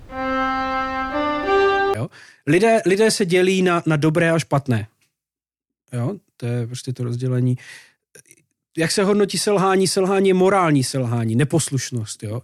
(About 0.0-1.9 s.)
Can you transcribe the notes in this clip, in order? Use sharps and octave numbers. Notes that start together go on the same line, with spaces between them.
C4
D4
G4